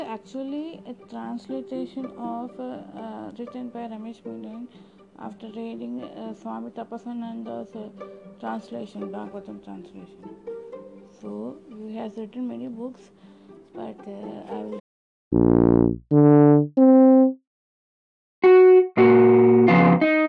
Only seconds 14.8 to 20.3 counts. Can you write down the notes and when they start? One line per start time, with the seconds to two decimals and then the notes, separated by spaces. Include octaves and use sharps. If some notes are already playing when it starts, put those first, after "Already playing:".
15.33 A#1
16.12 D3
16.78 C4
18.44 F#4
18.97 A#2 A#3 F#4
19.68 F2 C#3 B3 F4
20.01 D#4